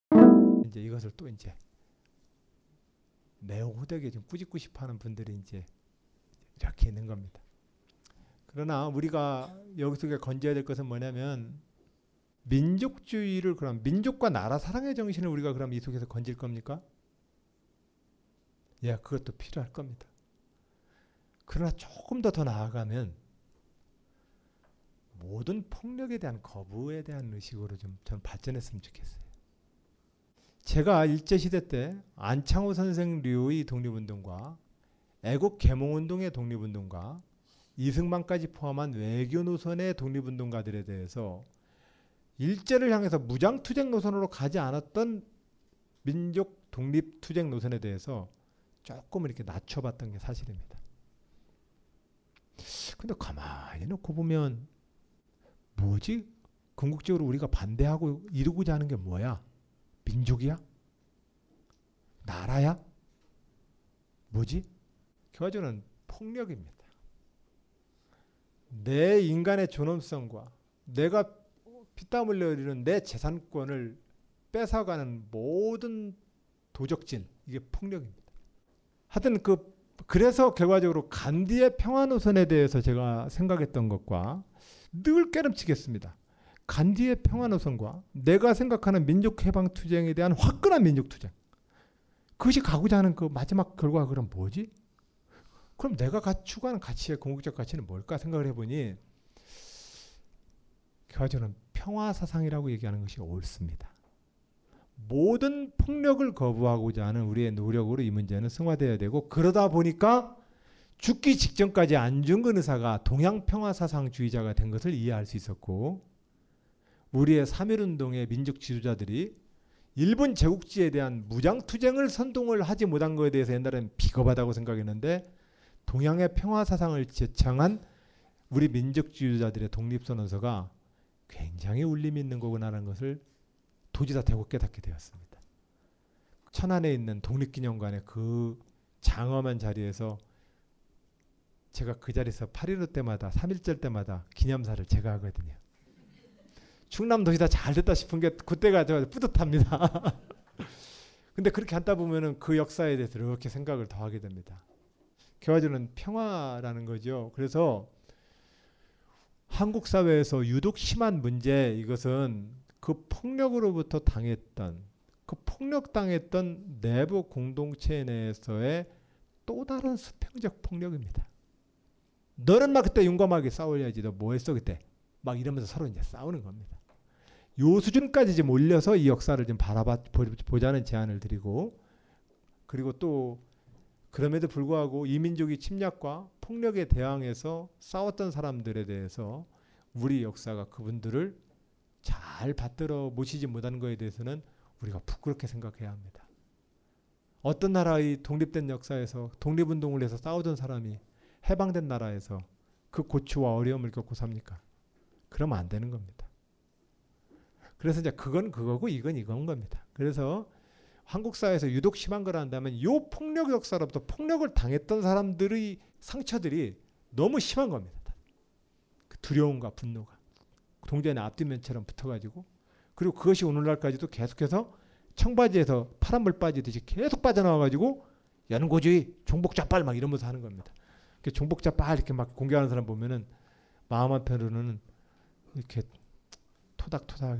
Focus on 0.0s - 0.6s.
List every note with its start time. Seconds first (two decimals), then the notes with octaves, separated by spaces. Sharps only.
0.12 D#4
0.15 A3
0.18 E4
0.21 B3
0.24 G3